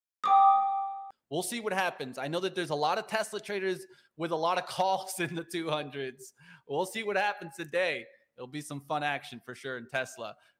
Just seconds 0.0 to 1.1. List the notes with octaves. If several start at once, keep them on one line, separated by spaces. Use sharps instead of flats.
G5 D6 D#6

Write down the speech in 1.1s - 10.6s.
We'll see what happens. I know that there's a lot of Tesla traders with a lot of calls in the 200s. We'll see what happens today. It'll be some fun action for sure in Tesla.